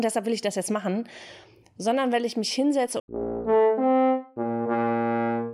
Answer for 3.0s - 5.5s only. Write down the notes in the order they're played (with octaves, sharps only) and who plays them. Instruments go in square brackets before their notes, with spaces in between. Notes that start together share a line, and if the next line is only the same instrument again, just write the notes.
[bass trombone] A#1
A3
C4
A#2
A#2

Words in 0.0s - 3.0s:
und deshalb will ich das jetzt machen, sondern weil ich mich hinsetze